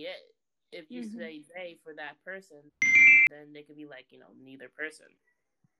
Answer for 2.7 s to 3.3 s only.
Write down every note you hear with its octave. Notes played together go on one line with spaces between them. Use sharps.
C7
D7
E7